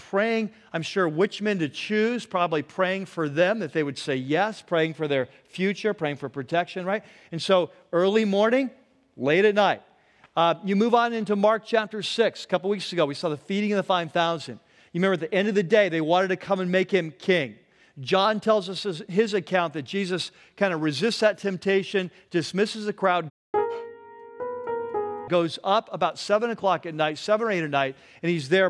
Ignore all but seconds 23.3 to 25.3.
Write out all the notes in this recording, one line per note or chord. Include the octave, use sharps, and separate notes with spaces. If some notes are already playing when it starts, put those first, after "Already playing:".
G#4
A#4
B4
A#4
G#4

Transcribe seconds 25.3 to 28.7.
goes up about 7 o'clock at night, 7 or 8 at night, and he's there